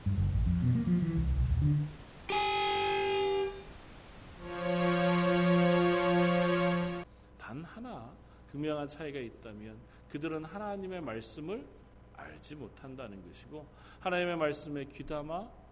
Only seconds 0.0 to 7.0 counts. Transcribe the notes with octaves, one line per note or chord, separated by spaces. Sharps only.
G2
F#1
A1
F2
B2
A#3
F3
E3
C2
B1
D#1
D3
G4 G#5
F3 C#5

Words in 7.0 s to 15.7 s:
단 하나 극명한 차이가 있다면 그들은 하나님의 말씀을 알지 못한다는 것이고 하나님의 말씀에 귀담아